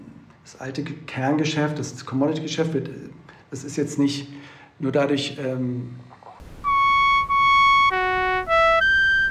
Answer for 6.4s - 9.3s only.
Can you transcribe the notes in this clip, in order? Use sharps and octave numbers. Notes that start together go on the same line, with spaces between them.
C#6
C#6
F#4
E5
G6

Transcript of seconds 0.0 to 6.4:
das alte Kerngeschäft, das Commodity-Geschäft wird, das ist jetzt nicht nur dadurch, ähm,